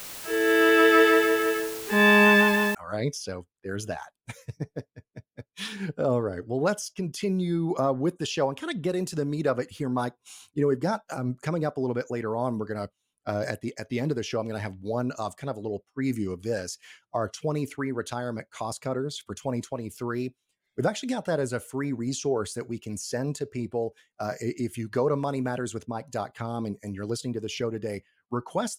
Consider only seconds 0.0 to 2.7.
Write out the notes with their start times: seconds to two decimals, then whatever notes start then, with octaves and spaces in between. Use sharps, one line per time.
0.29 E4 A4
1.90 G#3 A5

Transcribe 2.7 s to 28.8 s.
All right. So there's that. all right. Well, let's continue uh, with the show and kind of get into the meat of it here, Mike. You know, we've got um, coming up a little bit later on. We're gonna uh, at the at the end of the show, I'm going to have one of kind of a little preview of this. Our 23 retirement cost cutters for 2023. We've actually got that as a free resource that we can send to people. Uh, if you go to moneymatterswithmike.com and, and you're listening to the show today, request